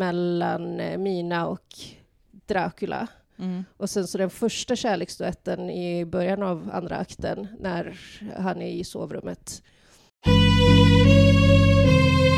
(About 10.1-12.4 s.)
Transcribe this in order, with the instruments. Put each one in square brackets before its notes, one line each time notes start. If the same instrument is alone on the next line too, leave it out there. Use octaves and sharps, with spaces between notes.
[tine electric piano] G1 G2 E3 G#3 C#4 [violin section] B4
[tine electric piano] G1 G2 E3 G#3 C#4
[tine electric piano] G1 G2 E3 G#3 C#4 [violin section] C#5
[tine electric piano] G1 G2 E3 G#3 C#4
[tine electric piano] F2 C3 D#3 G3 C4 [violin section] C5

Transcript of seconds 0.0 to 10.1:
mellan eh, Mina och Dracula. Mm. Och sen så den första kärleksduetten i början av andra akten när han är i sovrummet.